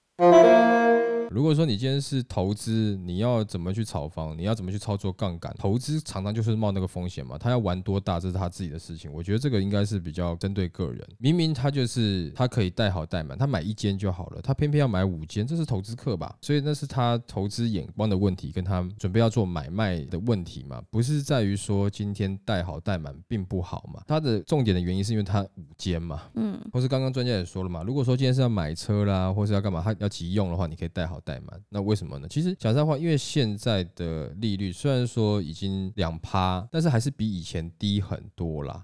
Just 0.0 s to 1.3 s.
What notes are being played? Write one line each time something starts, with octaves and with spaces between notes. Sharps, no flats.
F3
E4
A#3